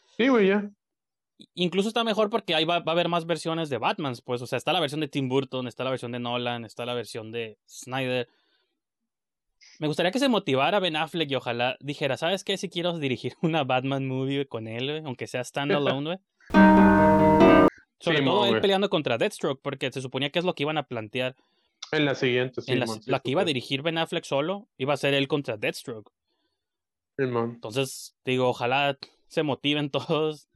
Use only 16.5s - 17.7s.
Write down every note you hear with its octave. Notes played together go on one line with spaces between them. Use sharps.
G3 D#4
G2
D#3
D#3
F#2 E4
D#4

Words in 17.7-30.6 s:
Sobre Sí, todo él peleando contra Deathstroke, porque se suponía que es lo que iban a plantear. En la siguiente, sí. en la, mon, sí, la que iba a dirigir Ben Affleck solo, iba a ser él contra Deathstroke. Entonces, digo, ojalá se motiven todos.